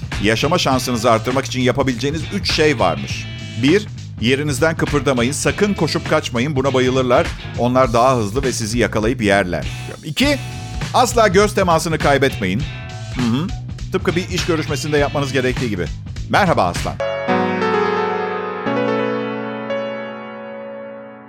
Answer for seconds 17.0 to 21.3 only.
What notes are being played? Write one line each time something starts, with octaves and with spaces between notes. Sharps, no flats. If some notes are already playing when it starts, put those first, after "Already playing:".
Already playing: F#2 C#3 C#5 E5
G#2 F#3 B3
A4
G#4
G#4
A4
B2 A3 C#4 C#5
B4
A4
B4
C#5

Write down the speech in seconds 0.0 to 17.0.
yaşama şansınızı artırmak için yapabileceğiniz üç şey varmış. Bir, yerinizden kıpırdamayın. Sakın koşup kaçmayın. Buna bayılırlar. Onlar daha hızlı ve sizi yakalayıp yerler. İki, asla göz temasını kaybetmeyin. Hı hı. Tıpkı bir iş görüşmesinde yapmanız gerektiği gibi. Merhaba aslan.